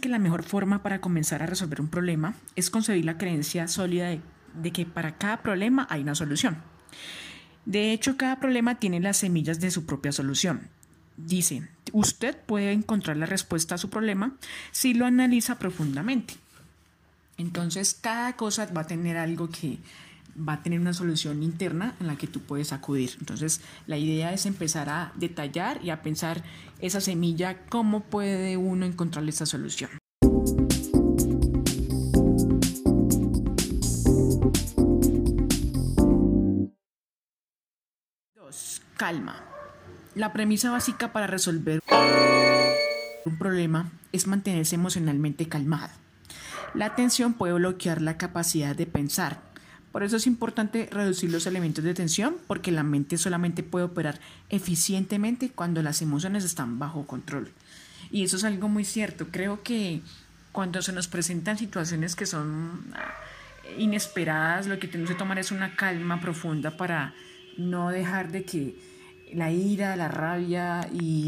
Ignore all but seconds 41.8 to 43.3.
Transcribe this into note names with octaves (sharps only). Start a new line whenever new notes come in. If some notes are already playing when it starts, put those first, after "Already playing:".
C3 A#3 D4 F#4 A4 C#5 D5 C#7